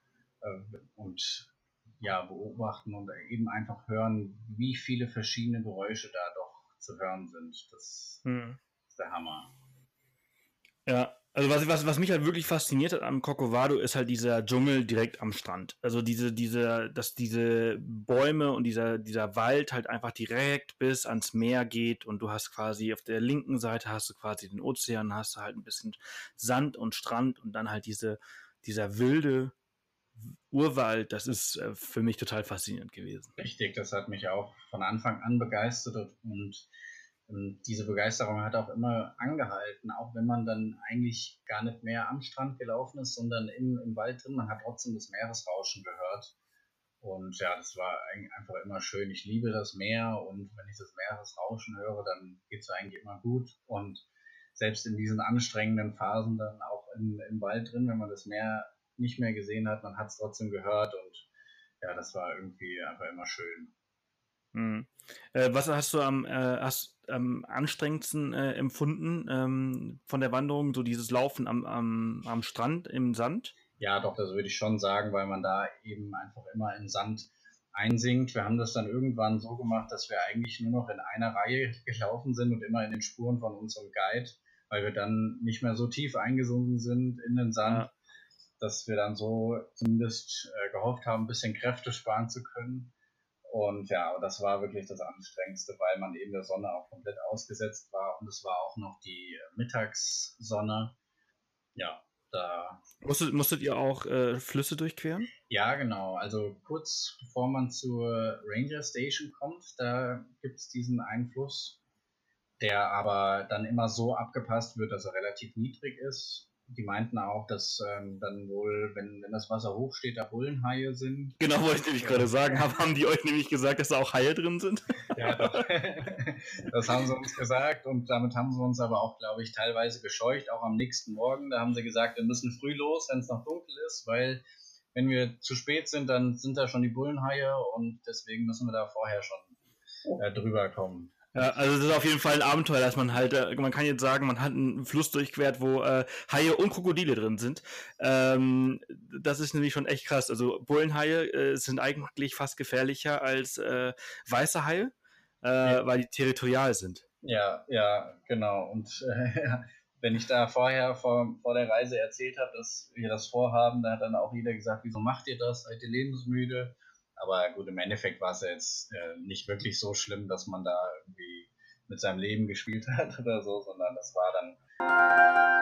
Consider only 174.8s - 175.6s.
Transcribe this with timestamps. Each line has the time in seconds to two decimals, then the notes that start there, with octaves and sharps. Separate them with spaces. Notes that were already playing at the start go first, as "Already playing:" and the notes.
Already playing: G3 C4 F4 A#5
174.89 F5
174.99 G5
175.10 G5
175.17 F5
175.36 G5